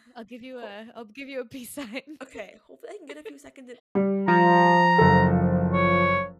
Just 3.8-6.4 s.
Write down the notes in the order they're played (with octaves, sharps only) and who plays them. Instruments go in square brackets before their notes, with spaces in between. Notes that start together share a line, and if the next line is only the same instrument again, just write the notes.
[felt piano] G3
[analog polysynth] F3 [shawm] A#5
[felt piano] F#1 A4
[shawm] C#5